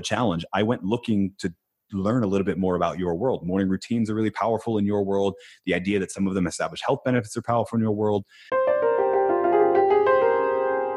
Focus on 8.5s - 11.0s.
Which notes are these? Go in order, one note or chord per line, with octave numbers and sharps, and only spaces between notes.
C5
D5
A#4
G4
G4
F4
F4
G#4
G4
G4
G#4
C5
A#4